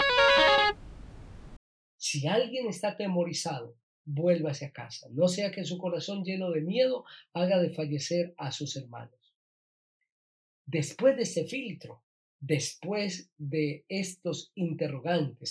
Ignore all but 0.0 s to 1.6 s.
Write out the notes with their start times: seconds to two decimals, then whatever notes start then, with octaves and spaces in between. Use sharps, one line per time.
0.01 C#5
0.09 B4
0.18 A#4 C#5
0.28 B4
0.38 D#4
0.47 G#4
0.58 G#4